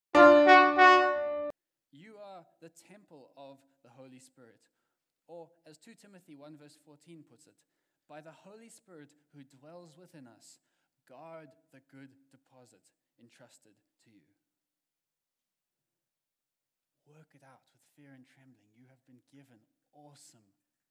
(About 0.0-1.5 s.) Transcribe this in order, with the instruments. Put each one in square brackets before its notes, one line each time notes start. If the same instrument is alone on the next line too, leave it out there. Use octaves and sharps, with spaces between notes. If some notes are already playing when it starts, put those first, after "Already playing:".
[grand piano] D4 [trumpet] F4
[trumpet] F#4
F#4